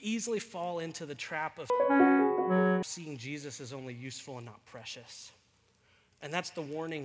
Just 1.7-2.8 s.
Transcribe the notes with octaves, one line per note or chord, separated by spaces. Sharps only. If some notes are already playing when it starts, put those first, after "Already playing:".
Already playing: B4
C#5
C#4
F#4
G#4
F#4
F#3
G#4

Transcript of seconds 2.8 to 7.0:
seeing Jesus as only useful and not precious. And that's the warning